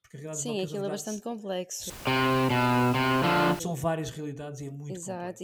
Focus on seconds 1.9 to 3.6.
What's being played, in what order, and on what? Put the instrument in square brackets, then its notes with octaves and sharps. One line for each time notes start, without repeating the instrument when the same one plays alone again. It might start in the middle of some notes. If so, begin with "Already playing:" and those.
[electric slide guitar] C3
B2
C3
D3 F3